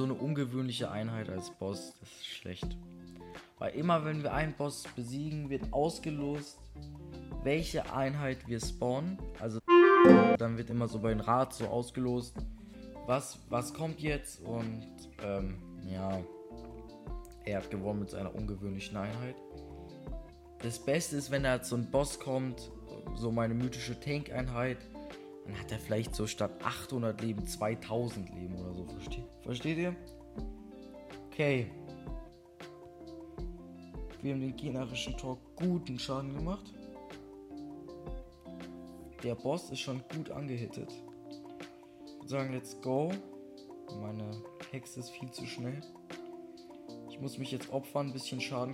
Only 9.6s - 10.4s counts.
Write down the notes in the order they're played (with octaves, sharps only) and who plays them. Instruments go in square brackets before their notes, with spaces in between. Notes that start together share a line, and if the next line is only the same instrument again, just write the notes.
[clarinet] F4
G4
F4
[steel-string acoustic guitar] C4
A#3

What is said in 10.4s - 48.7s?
dann wird immer so bei den Rat so ausgelost, was, was kommt jetzt. Und ähm, ja, er hat gewonnen mit seiner ungewöhnlichen Einheit. Das Beste ist, wenn da so ein Boss kommt, so meine mythische Tank-Einheit, dann hat er vielleicht so statt 800 Leben 2000 Leben oder so. Versteht, versteht ihr? Okay. Wir haben den gegnerischen Tor guten Schaden gemacht. Der Boss ist schon gut angehittet. Ich würde sagen, let's go. Meine Hexe ist viel zu schnell. Ich muss mich jetzt opfern, ein bisschen Schaden